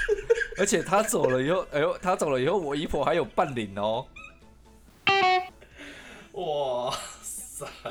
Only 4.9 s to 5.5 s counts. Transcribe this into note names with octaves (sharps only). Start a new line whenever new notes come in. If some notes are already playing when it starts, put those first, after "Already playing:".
G4
F#4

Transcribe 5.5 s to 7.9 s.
哇塞，